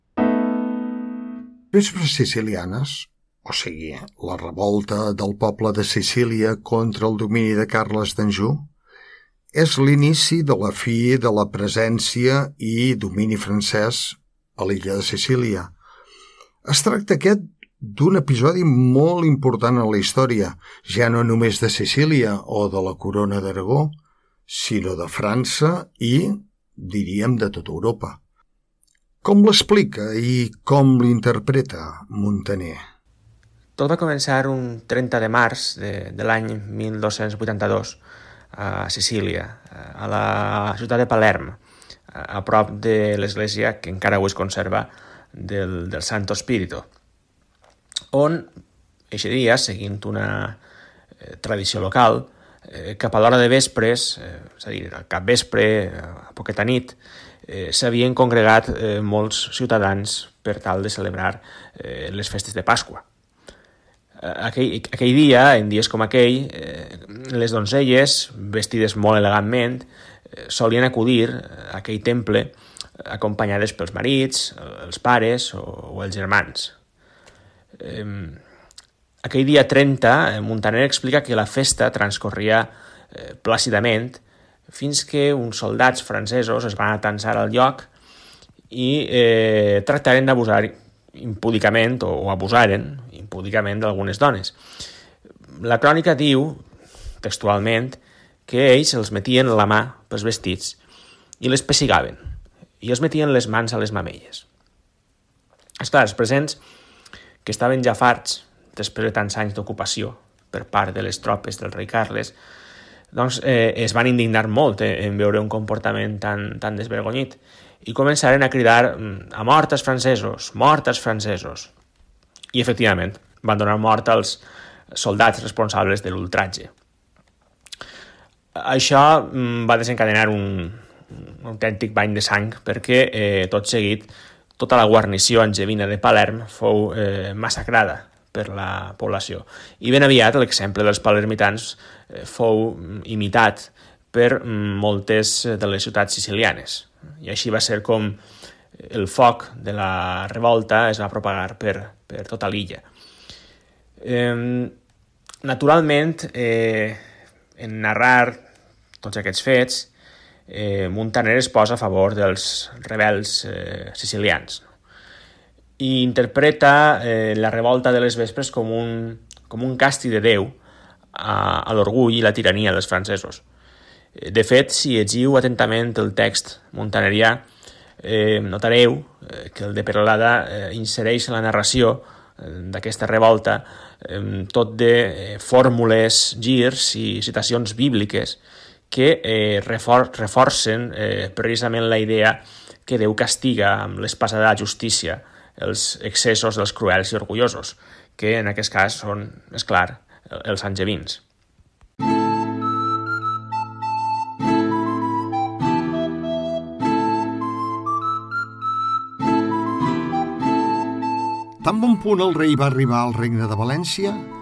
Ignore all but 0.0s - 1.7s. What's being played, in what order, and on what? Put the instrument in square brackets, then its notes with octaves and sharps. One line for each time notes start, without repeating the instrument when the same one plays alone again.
[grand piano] A3 B3 D#4 E5